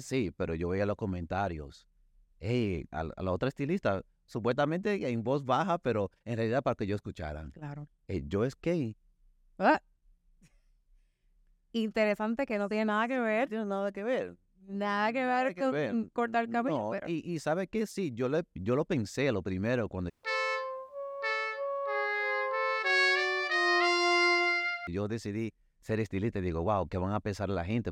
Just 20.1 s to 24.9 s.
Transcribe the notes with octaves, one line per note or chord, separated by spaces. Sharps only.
A4 C5
C#5
A4
C#5
G#4
C5
A4
F#4 C#5
D5
F4 D#5
F5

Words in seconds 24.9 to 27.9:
yo decidí ser estilista. Digo, wow, ¿qué van a pensar la gente?